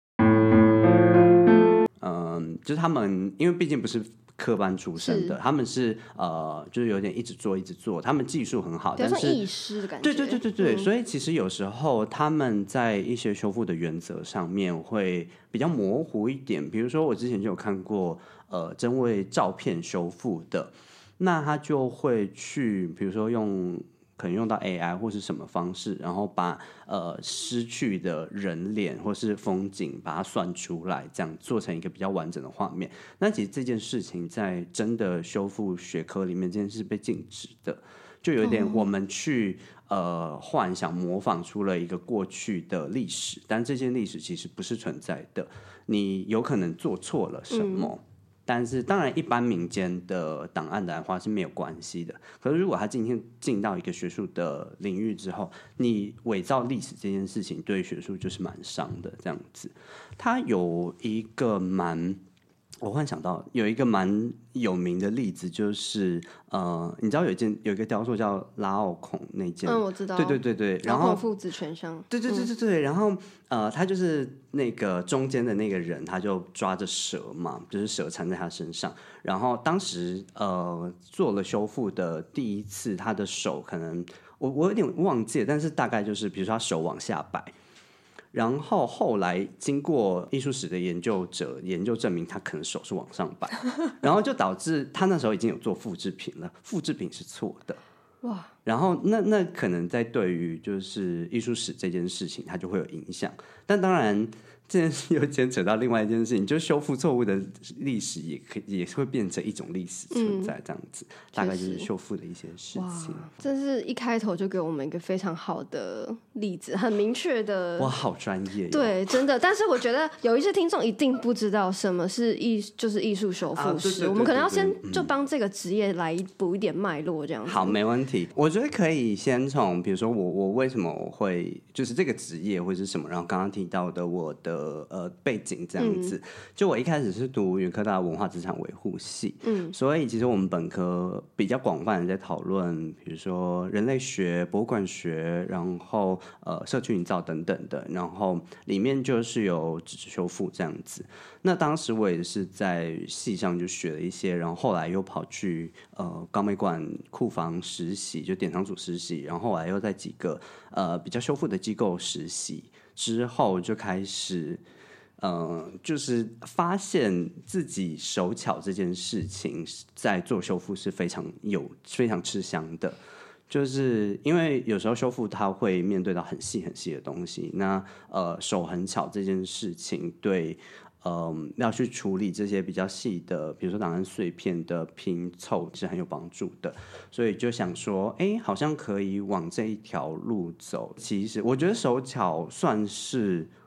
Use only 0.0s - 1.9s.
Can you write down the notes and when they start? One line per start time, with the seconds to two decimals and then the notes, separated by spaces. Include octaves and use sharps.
0.19 A2
0.52 A2
0.83 F3
1.14 F4
1.47 A3